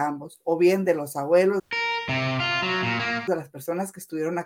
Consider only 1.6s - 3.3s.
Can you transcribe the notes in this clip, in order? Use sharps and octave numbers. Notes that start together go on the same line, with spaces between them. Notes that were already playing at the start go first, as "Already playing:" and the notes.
A#4
C3
F4
F#3
A#2
A#3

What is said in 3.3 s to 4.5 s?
de las personas que estuvieron a